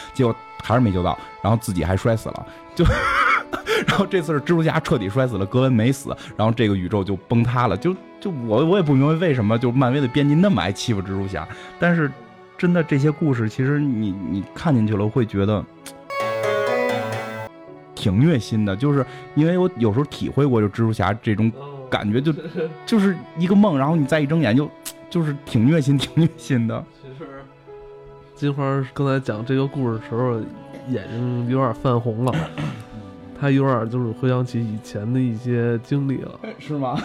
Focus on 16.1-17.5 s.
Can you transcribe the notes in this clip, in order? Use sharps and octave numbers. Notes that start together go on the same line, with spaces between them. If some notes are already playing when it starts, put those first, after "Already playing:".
Already playing: C#5
A2
G#3
B3
A2
A2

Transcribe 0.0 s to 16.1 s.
结果还是没救到，然后自己还摔死了，就。然后这次是蜘蛛侠彻底摔死了，格温没死，然后这个宇宙就崩塌了。就就我我也不明白为什么就漫威的编辑那么爱欺负蜘蛛侠，但是真的这些故事其实你你看进去了会觉得